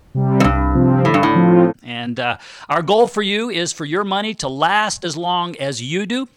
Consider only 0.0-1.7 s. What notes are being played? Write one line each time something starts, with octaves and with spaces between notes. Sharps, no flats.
C3 G3
F2
C2 G2
C3 F3 C4
A2 D3
G2
A2
F3 C4 F4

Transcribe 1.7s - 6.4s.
And uh, our goal for you is for your money to last as long as you do